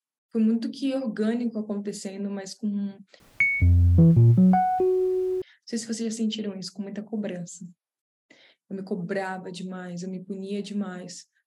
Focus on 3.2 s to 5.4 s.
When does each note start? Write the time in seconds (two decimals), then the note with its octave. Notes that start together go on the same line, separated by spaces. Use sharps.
3.40 C#7
3.62 F2
3.98 E3
4.17 A#2
4.38 F#3
4.53 F#5
4.80 F#4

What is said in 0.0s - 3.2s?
Foi muito que orgânico acontecendo, mas com. Não